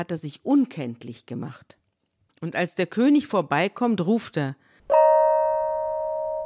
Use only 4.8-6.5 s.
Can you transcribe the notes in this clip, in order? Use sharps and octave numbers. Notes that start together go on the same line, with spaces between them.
C#5 D#5 A#5